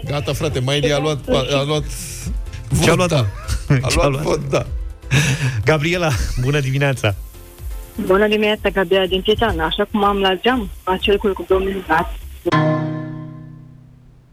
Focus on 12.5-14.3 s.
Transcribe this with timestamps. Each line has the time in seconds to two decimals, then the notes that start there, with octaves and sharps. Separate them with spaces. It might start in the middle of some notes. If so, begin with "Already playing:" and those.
12.52 B2 D#3 F4